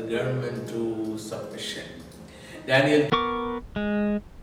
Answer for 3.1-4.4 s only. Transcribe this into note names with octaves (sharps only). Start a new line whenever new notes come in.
B3 A#4 C#6 D6
G#3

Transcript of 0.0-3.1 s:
the government to submission. Daniel